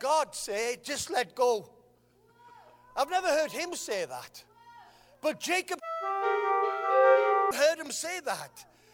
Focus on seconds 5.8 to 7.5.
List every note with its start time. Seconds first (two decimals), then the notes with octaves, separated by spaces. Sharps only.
5.82 E5
6.02 G4
6.22 G#4 A#4
6.43 G4
6.63 A#4 E5
6.82 G4
6.89 C5
7.03 A#4
7.16 G#4
7.23 G4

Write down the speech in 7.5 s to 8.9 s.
heard him say that.